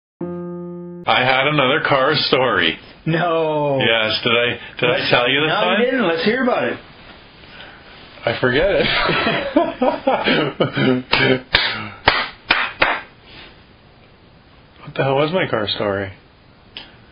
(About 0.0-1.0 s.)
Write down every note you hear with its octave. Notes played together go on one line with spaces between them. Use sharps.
F3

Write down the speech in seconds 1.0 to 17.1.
I had another car story. No. Yes. Did I did I tell you this no, time? you didn't. Let's hear about it. I forget it. what the hell was my car story?